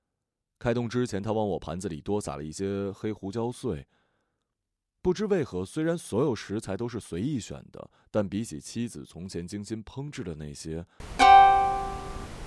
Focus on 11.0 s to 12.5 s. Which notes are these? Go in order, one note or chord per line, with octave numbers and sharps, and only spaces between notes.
G4 C5 F#5 G5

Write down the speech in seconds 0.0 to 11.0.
开动之前，他往我盘子里多撒了一些黑胡椒碎。不知为何，虽然所有食材都是随意选的，但比起妻子从前精心烹制的那些，